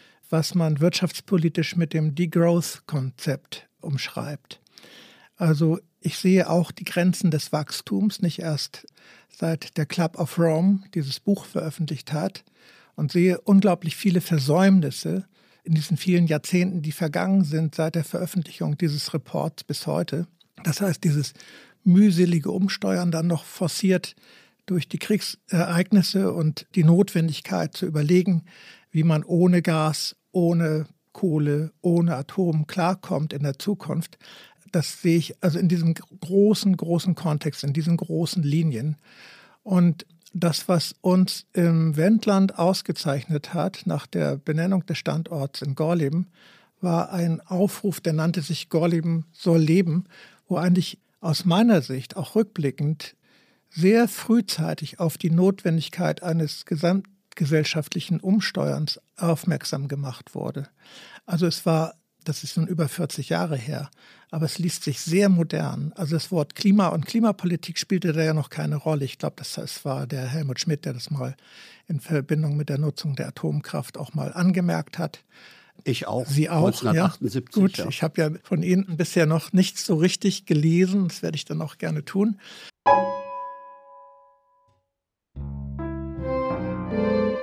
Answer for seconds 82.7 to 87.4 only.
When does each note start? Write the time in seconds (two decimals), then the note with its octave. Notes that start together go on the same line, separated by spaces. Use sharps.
82.86 C#5 G#5 B5
85.36 C#2
85.79 E4
86.17 C#2 C3 F3 C4 C5
86.50 B1 F#2 F3
86.91 G#3 B3 A4 C5 D5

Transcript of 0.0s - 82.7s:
was man wirtschaftspolitisch mit dem Degrowth-Konzept umschreibt. Also ich sehe auch die Grenzen des Wachstums, nicht erst seit der Club of Rome dieses Buch veröffentlicht hat, und sehe unglaublich viele Versäumnisse in diesen vielen Jahrzehnten, die vergangen sind seit der Veröffentlichung dieses Reports bis heute. Das heißt, dieses mühselige Umsteuern dann noch forciert durch die Kriegsereignisse und die Notwendigkeit zu überlegen, wie man ohne Gas, ohne Kohle, ohne Atom klarkommt in der Zukunft. Das sehe ich also in diesem großen, großen Kontext, in diesen großen Linien. Und das, was uns im Wendland ausgezeichnet hat, nach der Benennung des Standorts in Gorleben, war ein Aufruf, der nannte sich Gorleben soll leben, wo eigentlich aus meiner Sicht auch rückblickend sehr frühzeitig auf die Notwendigkeit eines gesamtgesellschaftlichen Umsteuerns aufmerksam gemacht wurde. Also es war, das ist nun über 40 Jahre her, aber es liest sich sehr modern. Also das Wort Klima und Klimapolitik spielte da ja noch keine Rolle. Ich glaube, das, das war der Helmut Schmidt, der das mal in Verbindung mit der Nutzung der Atomkraft auch mal angemerkt hat. Ich auch. Sie auch. 1978. Ja. Gut, ja. ich habe ja von Ihnen bisher noch nichts so richtig gelesen. Das werde ich dann auch gerne tun.